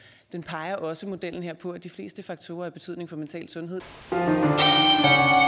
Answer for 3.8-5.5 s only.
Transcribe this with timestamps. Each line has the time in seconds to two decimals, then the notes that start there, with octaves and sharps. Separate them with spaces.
4.12 F3 F4
4.27 D#3 D#4
4.43 D3 D4
4.58 G5
4.98 D4
5.04 C#3 C#4 F#5